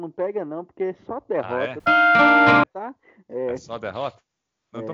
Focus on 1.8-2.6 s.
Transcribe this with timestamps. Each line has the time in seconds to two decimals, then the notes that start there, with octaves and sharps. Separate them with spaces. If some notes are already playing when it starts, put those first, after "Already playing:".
1.87 D#4 F5
2.15 A#3 D4
2.46 C3 G#3 A#3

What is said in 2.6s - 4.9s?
tá? É só derrota? Então É.